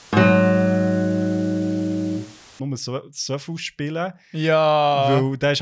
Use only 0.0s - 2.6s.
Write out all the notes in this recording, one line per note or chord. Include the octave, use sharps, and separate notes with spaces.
G#2 F#3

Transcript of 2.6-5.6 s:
nur so, so viel spielen, Ja. weil der ist